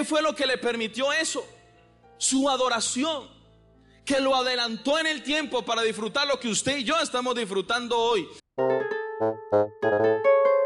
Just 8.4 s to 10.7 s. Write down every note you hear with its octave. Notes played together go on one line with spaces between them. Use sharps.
C3 A#4
A4
G#4
A4
A2
G#2
A2 G#4
G#2
A2 A4
C#5
C5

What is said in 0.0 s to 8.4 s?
fue lo que le permitió eso? su adoración que lo adelantó en el tiempo para disfrutar lo que usted y yo estamos disfrutando hoy,